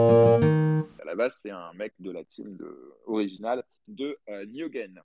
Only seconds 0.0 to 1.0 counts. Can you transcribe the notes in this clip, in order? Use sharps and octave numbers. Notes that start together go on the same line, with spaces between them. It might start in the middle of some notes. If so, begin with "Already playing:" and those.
Already playing: A#2
A#3
A#3
D#3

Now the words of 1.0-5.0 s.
À la base, c'est un mec de la team originale de euh, Nyogen.